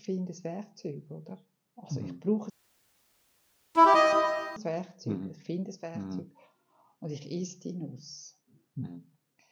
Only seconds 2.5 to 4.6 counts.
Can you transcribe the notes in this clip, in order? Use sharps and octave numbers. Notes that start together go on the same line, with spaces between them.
E4
G4
D#5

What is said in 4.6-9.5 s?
ein Werkzeug, mhm. ich finde ein Werkzeug. Mhm und ich esse die Nuss. Mhm.